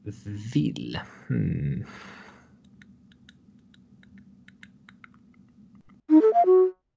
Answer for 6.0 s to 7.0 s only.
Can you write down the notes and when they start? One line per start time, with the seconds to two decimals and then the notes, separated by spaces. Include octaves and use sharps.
6.10 D#4
6.22 A4
6.34 F5
6.46 F#4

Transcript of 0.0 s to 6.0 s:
Vill. Hmm.